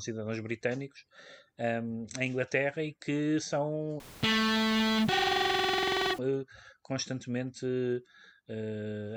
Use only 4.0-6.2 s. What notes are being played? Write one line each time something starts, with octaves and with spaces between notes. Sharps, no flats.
A3
F#4 G4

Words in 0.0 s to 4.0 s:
cidadãos britânicos um, em Inglaterra e que são